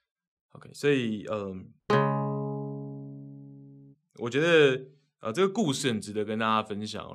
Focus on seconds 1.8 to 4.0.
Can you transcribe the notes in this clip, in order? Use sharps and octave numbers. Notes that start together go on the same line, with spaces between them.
C#3 G#3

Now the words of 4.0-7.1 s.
我觉得呃这个故事很值得跟大家分享。